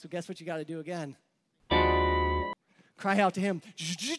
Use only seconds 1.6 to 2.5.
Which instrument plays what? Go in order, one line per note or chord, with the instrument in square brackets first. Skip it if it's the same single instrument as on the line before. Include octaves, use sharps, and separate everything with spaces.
[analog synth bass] D#2 [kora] F3 G#3 [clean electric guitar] D4 F#4 D5 [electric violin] B5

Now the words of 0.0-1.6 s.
So guess what you got to do again?